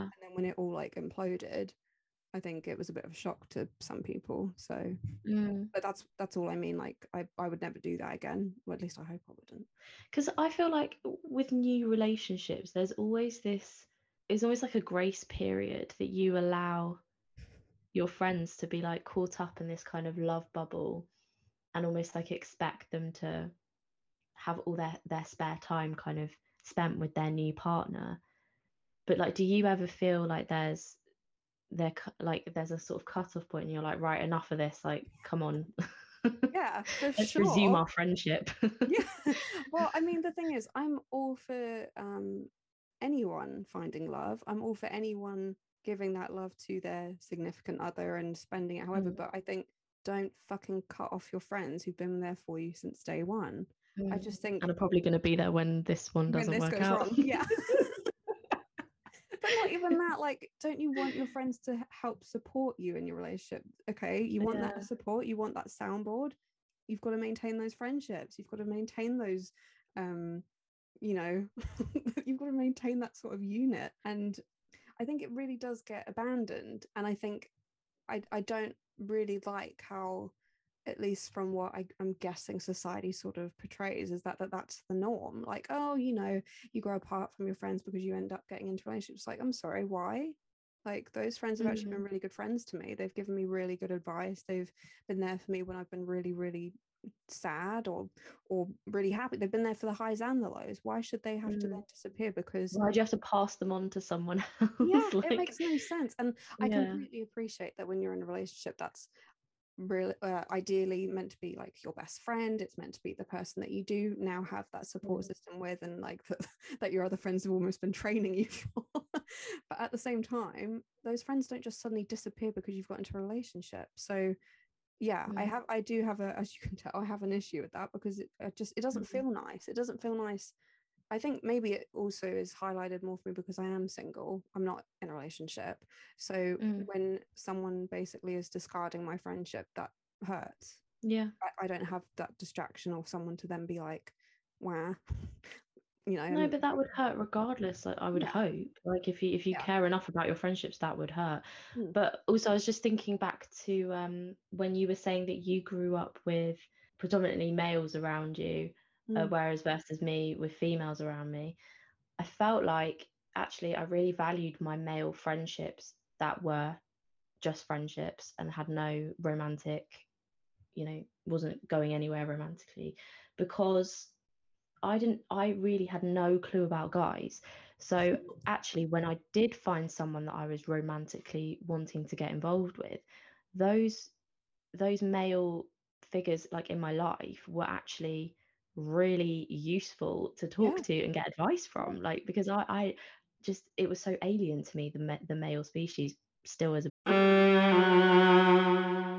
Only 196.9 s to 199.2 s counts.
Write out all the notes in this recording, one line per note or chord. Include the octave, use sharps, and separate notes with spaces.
G3
F#3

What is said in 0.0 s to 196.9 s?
and then when it all like imploded i think it was a bit of a shock to some people so Mm. but that's that's all i mean like i i would never do that again or at least i hope i wouldn't because I feel like with new relationships, there's always this, it's almost like a grace period that you allow your friends to be like caught up in this kind of love bubble and almost like expect them to have all their their spare time kind of spent with their new partner. But like do you ever feel like there's there like there's a sort of cut-off point and you're like right enough of this like come on. Yeah for let's sure. resume our friendship. Yeah. Well i mean the thing is i'm all for um anyone finding love. I'm all for anyone giving that love to their significant other and spending it however Mm. but i think don't fucking cut off your friends who've been there for you since day one. I Mm. just think and are probably going to be there when this one doesn't this work out. wrong yeah. But not even that like don't you want your friends to help support you in your relationship? Okay you want Yeah. that support you want that soundboard. You've got to maintain those friendships. You've got to maintain those um you know you've got to maintain that sort of unit. And i think it really does get abandoned. And i think i i don't really like how at least from what I, i'm guessing society sort of portrays is that, that that's the norm. Like oh you know you grow apart from your friends because you end up getting into relationships. Like i'm sorry why? Like those friends have actually mm. been really good friends to me. They've given me really good advice. They've been there for me when i've been really really sad or or really happy. They've been there for the highs and the lows. Why should they have to Mm. then disappear? Because why do you have to pass them on to someone else? Yeah like, it makes no sense. And i yeah. completely appreciate that when you're in a relationship that's really uh, ideally meant to be like your best friend. It's meant to be the person that you do now have that support Mm. system with and like that, that your other friends have almost been training you for. But at the same time those friends don't just suddenly disappear because you've got into a relationship. So yeah i Mm. have i do have a as you can tell i have an issue with that because it, it just it doesn't Mhm. feel nice it doesn't feel nice I think maybe it also is highlighted more for me because I am single. I'm not in a relationship. So Mm. when someone basically is discarding my friendship, that hurts. yeah I, I don't have that distraction or someone to then be like, wow, you know. no but that would hurt regardless like, i would Yeah. hope like if you if you Yeah. care enough about your friendships that would hurt Mm. but also i was just thinking back to um when you were saying that you grew up with predominantly males around you uh, Mm. whereas versus me with females around me i felt like actually i really valued my male friendships that were just friendships and had no romantic you know wasn't going anywhere romantically because i didn't i really had no clue about guys. So actually when i did find someone that i was romantically wanting to get involved with those those male figures like in my life were actually really useful to talk Yeah. to and get advice from. Like because i i just it was so alien to me the ma- the male species still is a